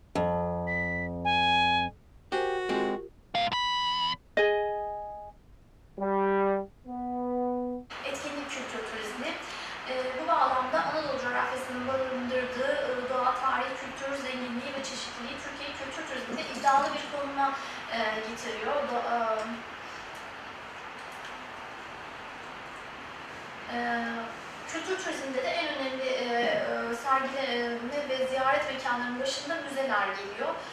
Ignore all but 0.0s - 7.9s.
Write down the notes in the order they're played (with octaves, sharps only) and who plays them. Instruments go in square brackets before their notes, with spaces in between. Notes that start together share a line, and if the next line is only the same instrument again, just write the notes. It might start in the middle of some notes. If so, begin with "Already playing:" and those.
[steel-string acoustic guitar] F2
[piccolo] B6
G#5
[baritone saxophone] F#4 [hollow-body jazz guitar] G4 [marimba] A#4 C5 G#5
[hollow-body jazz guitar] G#3 C4 [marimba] F4 G4 A#4
[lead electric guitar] G#2 F5
E2 B5
[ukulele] G#4 D#5
[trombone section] G3
B3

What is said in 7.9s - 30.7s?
etkinlik kültür turizmi. E, bu bağlamda Anadolu coğrafyasının barındırdığı e, doğa, tarih, kültür, zenginliği ve çeşitliliği Türkiye'yi kültür turizminde iddialı bir konuma e, getiriyor. Do, e, e, kültür turizminde de en önemli e, e, sergileme ve ziyaret mekanlarının başında müzeler geliyor.